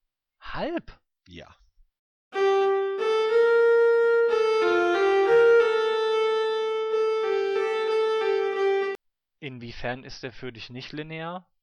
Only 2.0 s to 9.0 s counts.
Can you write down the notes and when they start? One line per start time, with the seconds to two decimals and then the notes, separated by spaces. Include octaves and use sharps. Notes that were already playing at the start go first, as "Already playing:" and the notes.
2.33 G4
2.98 A4
3.31 A#4
4.29 A4
4.62 F4
4.94 G4
5.27 A#4
5.60 A4
6.91 A4
7.23 G4
7.56 A4
7.89 A4
8.21 G4
8.54 G4